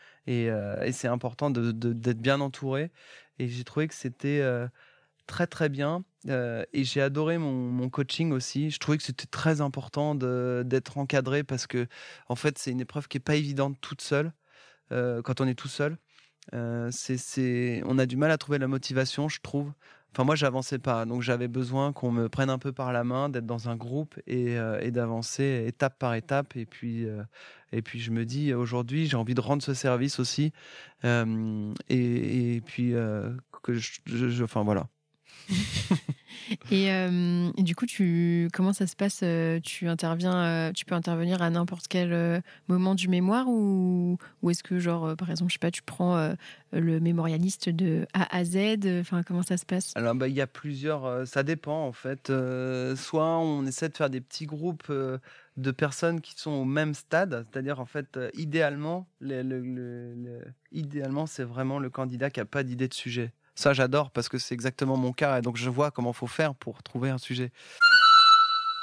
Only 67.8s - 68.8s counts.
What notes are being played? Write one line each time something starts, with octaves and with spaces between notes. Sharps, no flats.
F6
F#6
E6